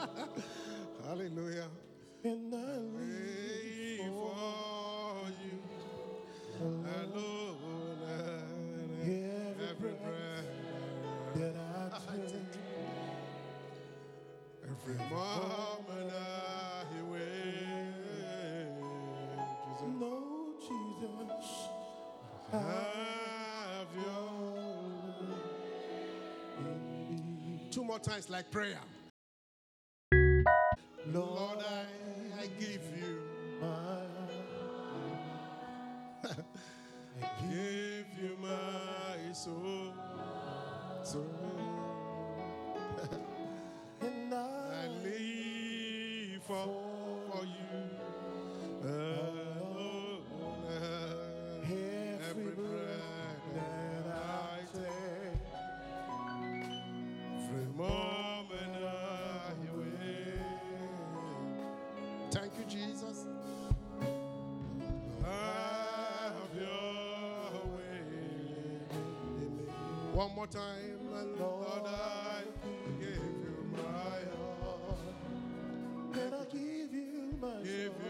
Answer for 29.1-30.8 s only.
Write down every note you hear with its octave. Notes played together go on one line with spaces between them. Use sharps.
D2 C#3 F#4 G#6 B6
D#5 F5 F#5 B5 F#6 A#6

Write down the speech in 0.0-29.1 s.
Hallelujah. And I live for you. Alone. Every moment I. Jesus. No, Jesus, Have your. Two more times, like prayer.